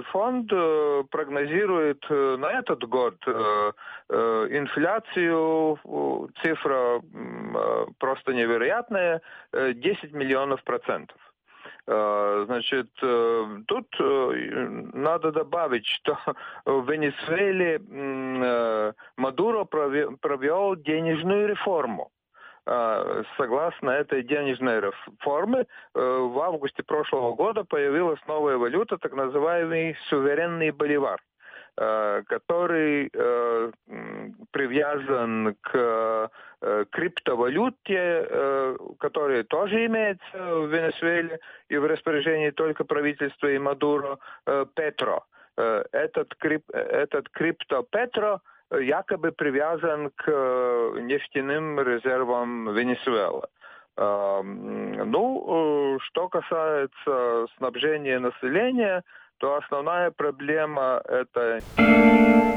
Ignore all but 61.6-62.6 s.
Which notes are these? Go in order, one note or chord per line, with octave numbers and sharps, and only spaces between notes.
A3 A#3 D4 A4 F5